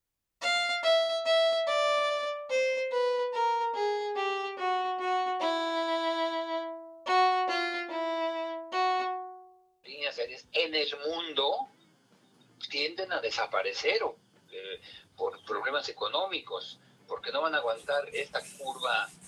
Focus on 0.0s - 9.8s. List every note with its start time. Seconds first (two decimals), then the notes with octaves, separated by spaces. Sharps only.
0.42 F5
0.83 E5
1.25 E5
1.67 D5
2.50 C5
2.91 B4
3.33 A#4
3.75 G#4
4.16 G4
4.58 F#4
4.99 F#4
5.40 E4
7.06 F#4
7.48 F4
7.89 E4
8.72 F#4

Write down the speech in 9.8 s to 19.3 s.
líneas aéreas en el mundo tienden a desaparecer eh, por problemas económicos, porque no van a aguantar esta curva